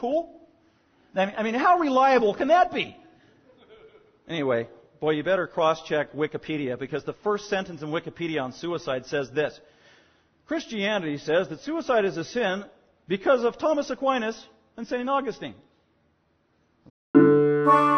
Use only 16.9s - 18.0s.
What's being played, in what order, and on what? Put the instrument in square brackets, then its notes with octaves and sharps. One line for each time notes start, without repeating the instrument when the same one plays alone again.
[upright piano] D3
[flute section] D4 C#6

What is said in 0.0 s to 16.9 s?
cool? I mean, how reliable can that be? Anyway, boy, you better cross-check Wikipedia because the first sentence in Wikipedia on suicide says this. Christianity says that suicide is a sin because of Thomas Aquinas and St. Augustine. I